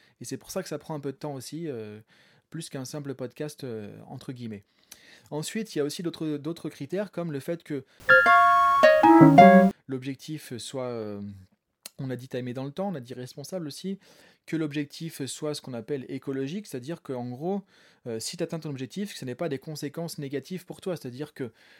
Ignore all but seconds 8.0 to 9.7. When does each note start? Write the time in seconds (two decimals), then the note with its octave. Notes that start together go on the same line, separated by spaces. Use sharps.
8.09 C5 F6 G#6 A6
8.26 F5 C#6
8.83 C#5 D#5
9.03 D#4 E4 G#5
9.21 D#3 C#4
9.38 F#3 G3 C#5 F5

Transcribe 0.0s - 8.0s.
Et c'est pour ça que ça prend un peu de temps aussi, euh, plus qu'un simple podcast euh, entre guillemets. Ensuite, il y a aussi d'autres critères comme le fait que